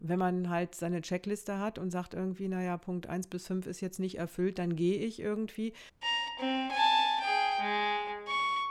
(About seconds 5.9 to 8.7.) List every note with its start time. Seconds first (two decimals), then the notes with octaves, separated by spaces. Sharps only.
6.03 A#5
6.39 C4
6.72 G#5 A5
7.20 G#4 G5
7.59 G#3
8.28 C#6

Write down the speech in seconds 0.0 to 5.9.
Wenn man halt seine Checkliste hat und sagt irgendwie, naja, Punkt 1 bis 5 ist jetzt nicht erfüllt, dann gehe ich irgendwie,